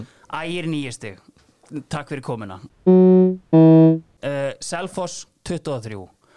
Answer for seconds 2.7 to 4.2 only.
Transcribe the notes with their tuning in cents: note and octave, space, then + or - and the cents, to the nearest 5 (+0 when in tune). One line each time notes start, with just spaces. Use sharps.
F#3 -5
E3 -40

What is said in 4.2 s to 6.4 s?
Uh, Selfoss 23